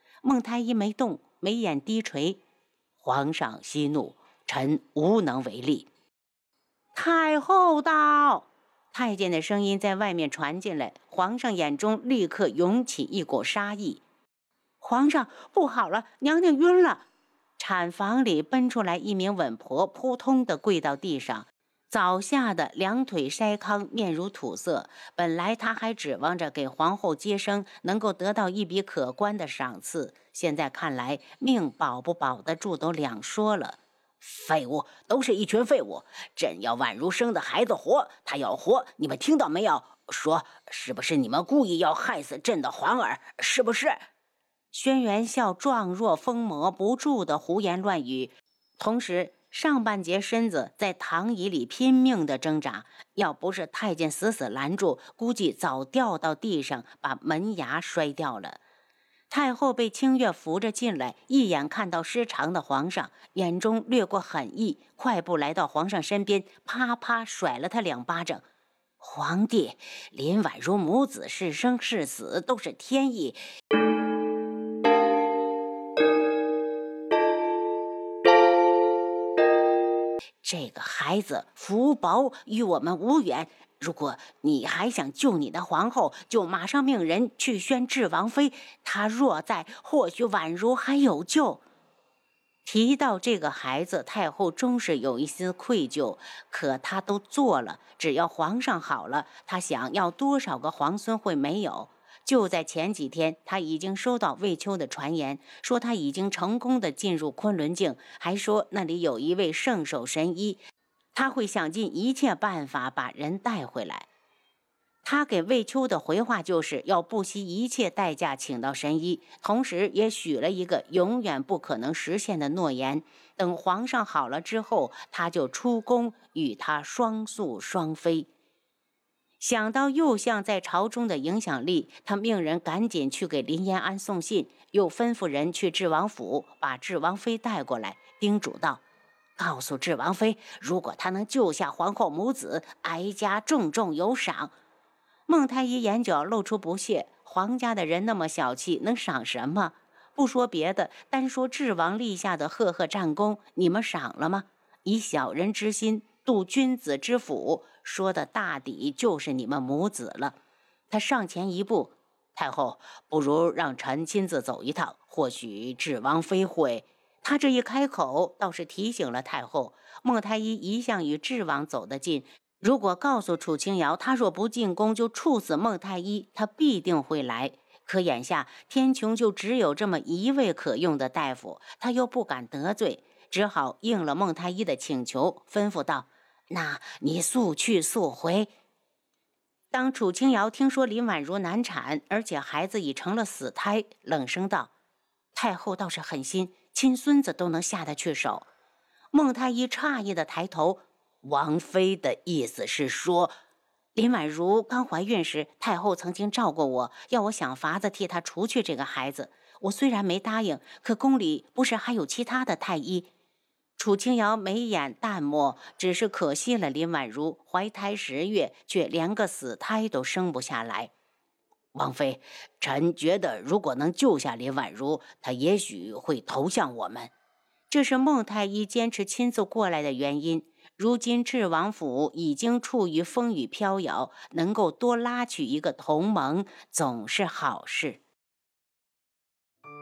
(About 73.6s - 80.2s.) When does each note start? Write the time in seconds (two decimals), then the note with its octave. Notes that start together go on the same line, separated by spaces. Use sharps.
73.71 A3 D#4 A4
74.84 D4 G4 A#4 F5 A5
75.97 D#4 A#4 D5
77.11 F4 A4 D#5 A5
78.25 F4 A4 C5 F5 A5
79.37 F4 A#4 D#5 G5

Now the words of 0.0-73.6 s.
孟太医没动，眉眼低垂。皇上息怒，臣无能为力。太后到，太监的声音在外面传进来。皇上眼中立刻涌起一股杀意。皇上不好了，娘娘晕了。产房里奔出来一名稳婆，扑通的跪到地上，早吓得两腿筛糠，面如土色。本来他还指望着给皇后接生能够得到一笔可观的赏赐，现在看来命保不保得住都两说了。废物，都是一群废物！朕要宛如生的孩子活，他要活，你们听到没有？说是不是你们故意要害死朕的皇儿？是不是？轩辕笑状若疯魔，不住的胡言乱语，同时上半截身子在躺椅里拼命的挣扎。要不是太监死死拦住，估计早掉到地上，把门牙摔掉了。太后被清月扶着进来，一眼看到失常的皇上，眼中掠过狠意，快步来到皇上身边，啪啪甩了他两巴掌。皇帝，林婉如母子是生是死都是天意，